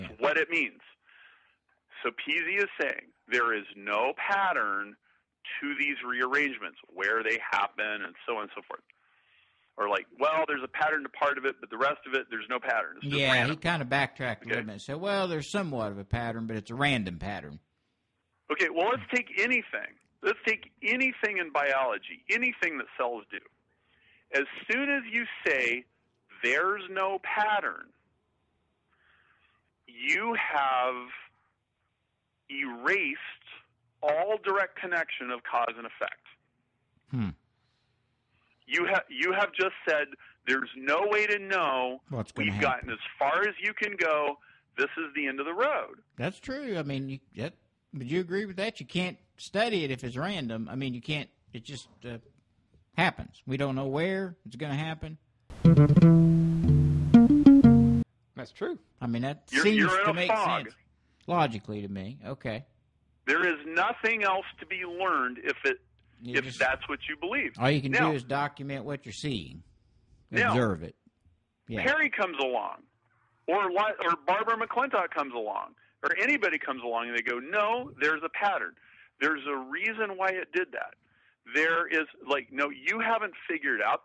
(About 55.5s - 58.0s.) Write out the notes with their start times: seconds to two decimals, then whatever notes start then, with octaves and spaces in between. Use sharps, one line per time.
55.64 E2 C#3 E3
55.77 D3
55.89 D3
55.96 F3
56.02 E3
56.63 E2 D3
57.14 A#3
57.30 D4
57.46 C#4
57.63 F2 C#3 A#3